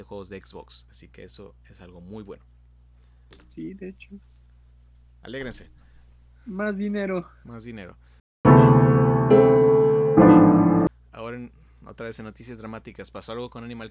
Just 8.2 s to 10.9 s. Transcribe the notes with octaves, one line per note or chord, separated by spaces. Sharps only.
D2 C3 E3 G#3 A3 B3
A3 C4
A1 G#2 F3 B3 D4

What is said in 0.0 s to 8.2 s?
de juegos de Xbox. Así que eso es algo muy bueno. Sí, de hecho. Alégrense, Más dinero. más dinero.